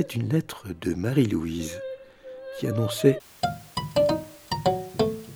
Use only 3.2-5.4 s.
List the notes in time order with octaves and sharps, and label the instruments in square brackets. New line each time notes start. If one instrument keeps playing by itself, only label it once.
[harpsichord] F5
B5
D4
D#4
A#5
F#3
A3